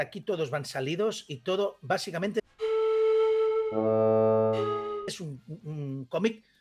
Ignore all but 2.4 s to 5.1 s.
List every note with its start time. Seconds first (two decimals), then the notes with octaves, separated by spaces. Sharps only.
2.60 A4
3.73 A2
4.54 G#4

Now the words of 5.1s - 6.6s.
es un, un cómic